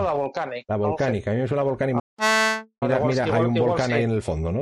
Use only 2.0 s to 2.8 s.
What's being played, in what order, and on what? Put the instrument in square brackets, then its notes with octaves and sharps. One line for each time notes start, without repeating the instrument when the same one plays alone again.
[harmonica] A3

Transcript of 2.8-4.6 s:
Mira, mira hay un volcán ahí en el fondo, ¿no?